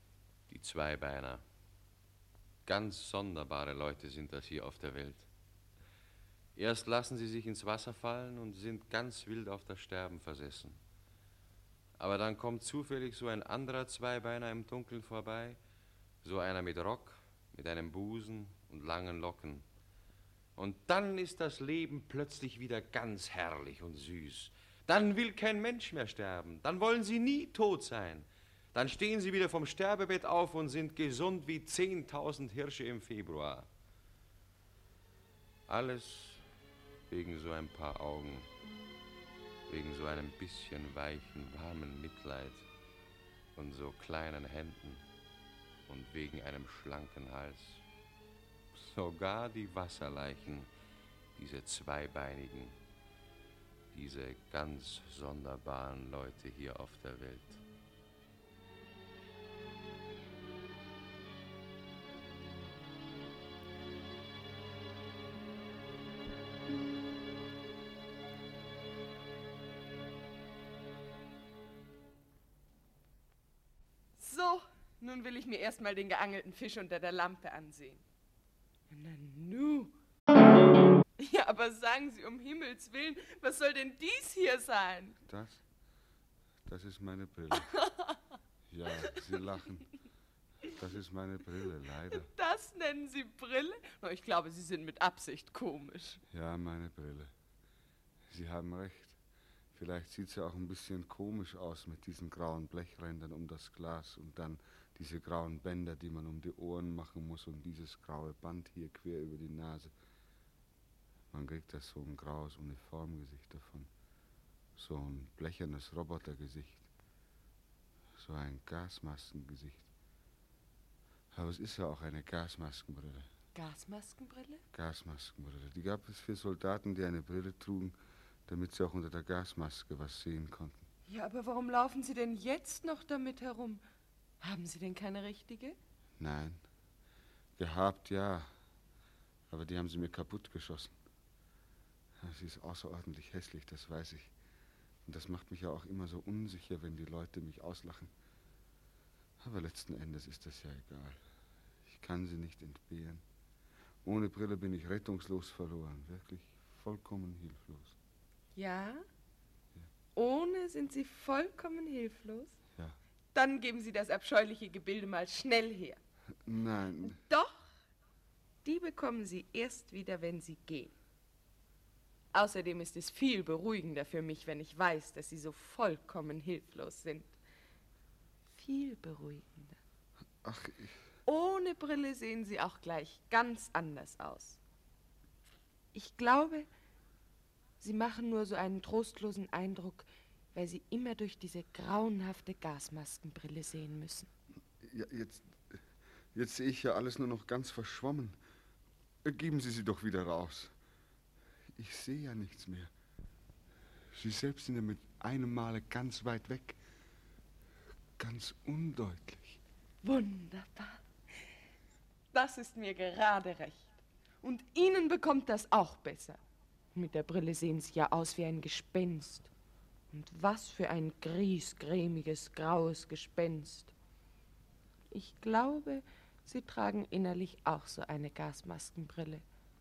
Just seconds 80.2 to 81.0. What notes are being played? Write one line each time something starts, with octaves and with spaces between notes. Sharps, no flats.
D4
F#2 D3 A3 C4
F#3
F#3